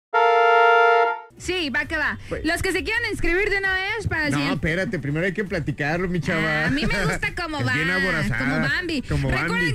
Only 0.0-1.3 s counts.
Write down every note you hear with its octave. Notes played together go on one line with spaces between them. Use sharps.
A4 A#4 F5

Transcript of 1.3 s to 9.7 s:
Sí, va que va. Pues- Los que se quieran inscribir de una vez para el No, siguiente- espérate, primero hay que platicarlo, mi chava. A mí me gusta como Es va, bien aborazada, como Bambi. como Recuerden Bambi.